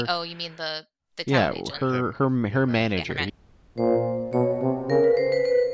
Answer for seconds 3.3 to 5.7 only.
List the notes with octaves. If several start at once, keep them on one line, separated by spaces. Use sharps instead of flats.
A#2 C5
B2 C#5
C3
C#3 A#4
B4
C5
B4
B4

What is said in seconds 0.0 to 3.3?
Her- Oh, you mean the the yeah talent agent. her her her manager manager.